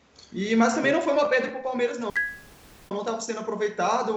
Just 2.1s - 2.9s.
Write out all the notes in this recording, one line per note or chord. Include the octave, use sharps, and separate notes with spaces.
G#6 B6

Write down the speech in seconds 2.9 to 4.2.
Não estava sendo aproveitado.